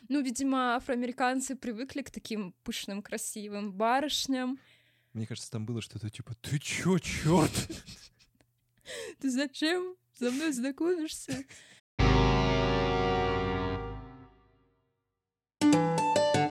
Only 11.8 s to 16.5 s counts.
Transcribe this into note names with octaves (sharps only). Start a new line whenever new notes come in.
G#1 F#2 C3 F#4 G4 A#4
D4
E3
A5
D5
D3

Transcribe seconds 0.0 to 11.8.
Ну, видимо, афроамериканцы привыкли к таким пышным, красивым барышням. Мне кажется, там было что-то типа «Ты чё, чёрт?» Ты зачем со мной знакомишься?